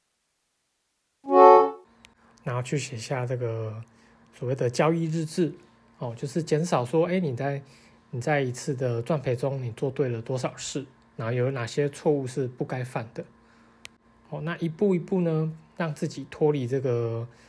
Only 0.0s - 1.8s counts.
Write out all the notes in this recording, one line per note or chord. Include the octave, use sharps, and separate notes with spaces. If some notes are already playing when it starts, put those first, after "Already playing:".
C#4 F#4 A4